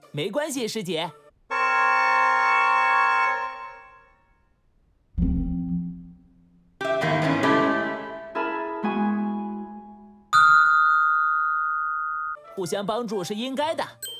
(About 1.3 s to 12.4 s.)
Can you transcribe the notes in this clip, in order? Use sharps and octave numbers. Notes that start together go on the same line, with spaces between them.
C4 A#4 C#5 A5 C#6
F3 C4
G4 E5
E2 G#2 D#3 A#3
G#2 B3 C#4 E4
G#3 A3 C#4 E4 G4
E4 G#4 A#4 E5 A5 B5
G#3 B3 F#4 G#5
D#6 F6 F#6